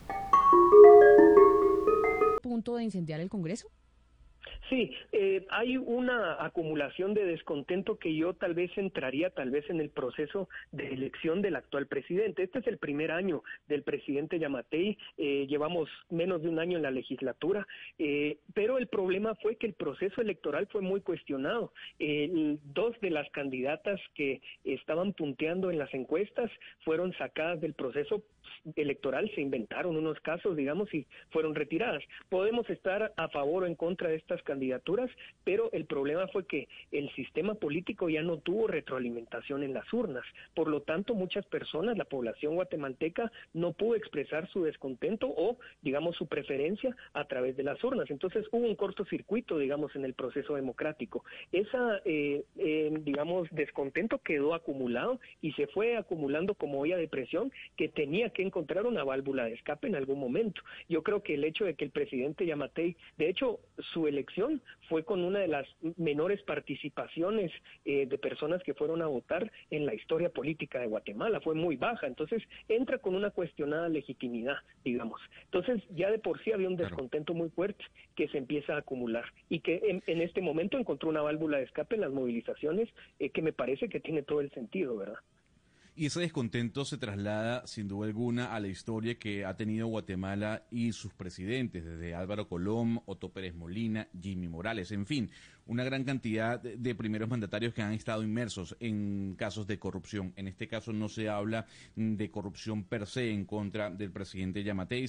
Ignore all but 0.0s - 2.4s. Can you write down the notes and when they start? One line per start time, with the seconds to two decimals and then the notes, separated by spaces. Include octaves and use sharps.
0.10 G5
0.33 C#6
0.53 F4
0.72 G#4
0.84 F5
1.01 D5
1.18 E4
1.37 G4
1.62 G4
1.87 A4
2.04 F#5
2.21 A4